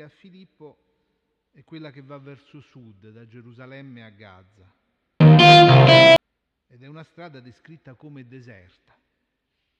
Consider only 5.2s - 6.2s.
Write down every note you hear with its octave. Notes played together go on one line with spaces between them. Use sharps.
D#2
F4
C2
E4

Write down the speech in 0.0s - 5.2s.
a Filippo è quella che va verso sud, da Gerusalemme a Gaza,